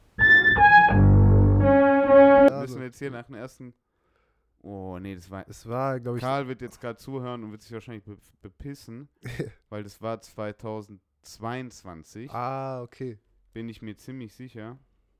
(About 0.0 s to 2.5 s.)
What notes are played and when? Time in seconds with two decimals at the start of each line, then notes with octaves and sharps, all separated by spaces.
0.23 A6
0.58 G#5
0.95 G1
1.63 C#4
2.09 C#4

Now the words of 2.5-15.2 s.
Ahnung. Müssen wir jetzt hier nach dem ersten. Oh, nee, das war. Es war, glaube ich, Karl wird jetzt gerade zuhören und wird sich wahrscheinlich be bepissen, weil das war 2022. ah, okay. Bin ich mir ziemlich sicher.